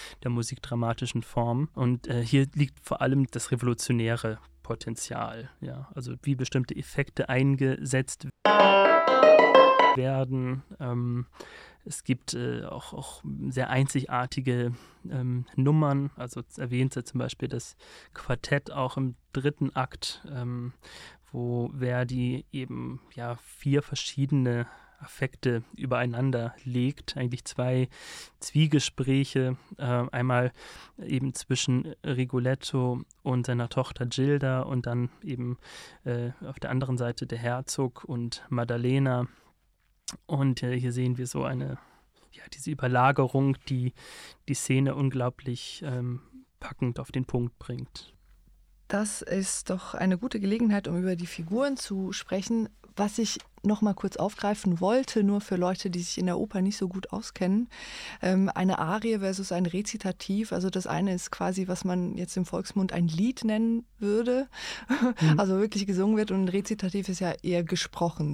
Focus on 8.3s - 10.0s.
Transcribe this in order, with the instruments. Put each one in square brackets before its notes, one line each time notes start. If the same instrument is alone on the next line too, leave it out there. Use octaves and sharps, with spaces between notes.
[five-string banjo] G#3
G3
E4
C4
D#5
B5
C5
B5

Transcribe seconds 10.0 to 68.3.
werden. Ähm, es gibt äh, auch, auch sehr einzigartige ähm, Nummern, also erwähnt sie zum Beispiel das Quartett auch im dritten Akt, ähm, wo Verdi eben ja vier verschiedene Affekte übereinander legt. Eigentlich zwei Zwiegespräche, äh, einmal eben zwischen Rigoletto und seiner Tochter Gilda und dann eben äh, auf der anderen Seite der Herzog und Maddalena. Und äh, hier sehen wir so eine, ja, diese Überlagerung, die die Szene unglaublich ähm, packend auf den Punkt bringt. Das ist doch eine gute Gelegenheit, um über die Figuren zu sprechen. Was ich noch mal kurz aufgreifen wollte, nur für Leute, die sich in der Oper nicht so gut auskennen. Ähm, eine Arie versus ein Rezitativ. Also das eine ist quasi, was man jetzt im Volksmund ein Lied nennen würde. Mhm. Also wirklich gesungen wird und ein Rezitativ ist ja eher gesprochen.